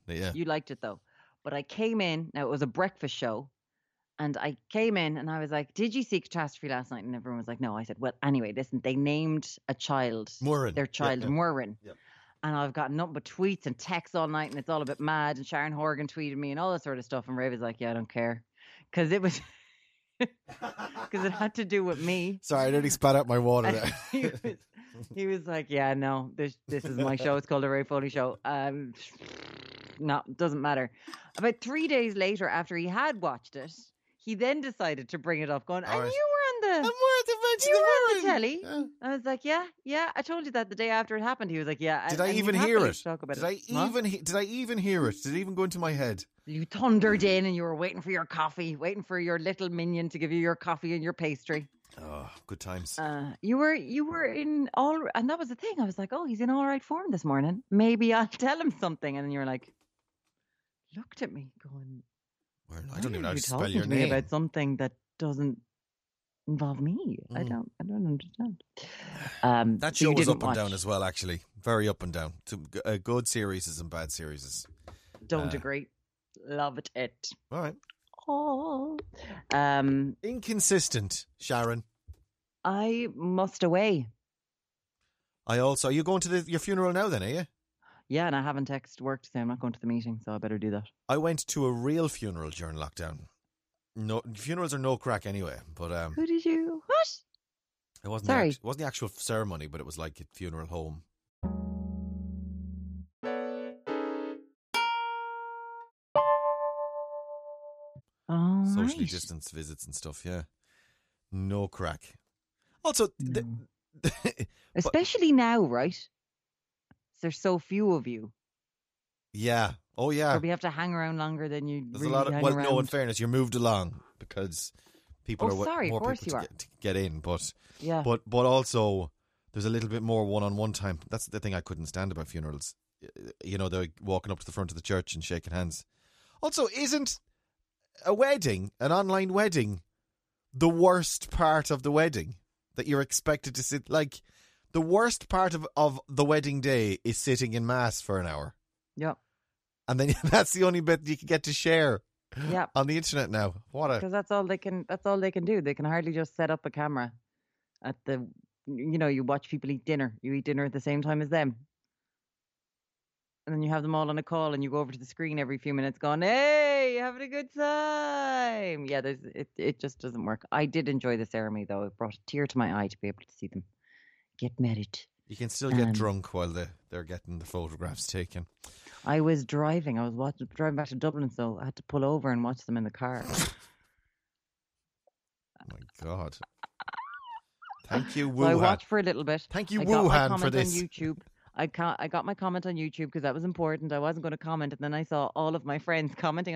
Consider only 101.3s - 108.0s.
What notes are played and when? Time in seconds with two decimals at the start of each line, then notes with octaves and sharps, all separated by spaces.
101.43 D#2 F#3 G#3
103.23 B3 A4 B4 C#5 D5 F#5
103.87 C#4 D#4 G#4 A4 B4
104.74 A#4
106.16 D5 A5 C6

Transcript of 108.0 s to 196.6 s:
Oh, socially right. distanced visits and stuff. Yeah, no crack. Also, the, Especially now, right? There's so few of you. yeah, oh yeah. We have to hang around longer than you There's really a lot of well, around. no. In fairness, you're moved along because people Oh, are sorry, of more course people you to are. get, to get in, but yeah. but but also there's a little bit more one-on-one time. That's the thing I couldn't stand about funerals. You know, they're walking up to the front of the church and shaking hands. Also, isn't a wedding, an online wedding, the worst part of the wedding that you're expected to sit like? The worst part of, of the wedding day is sitting in mass for an hour, yeah. and then that's the only bit you can get to share Yeah. on the internet now. What a Because that's all they can that's all they can do. They can hardly just set up a camera at the you know, you watch people eat dinner. You eat dinner at the same time as them. And then you have them all on a call and you go over to the screen every few minutes going, Hey, you having a good time. Yeah, there's it it just doesn't work. I did enjoy the ceremony though. It brought a tear to my eye to be able to see them get married. You can still get Um, drunk while they they're getting the photographs taken. I was driving. I was watching, driving back to Dublin, so I had to pull over and watch them in the car. Oh my god! Thank you, so I watched for a little bit. Thank you, I Wuhan, for this. on YouTube. I ca- I got my comment on YouTube because that was important. I wasn't going to comment, and then I saw all of my friends commenting.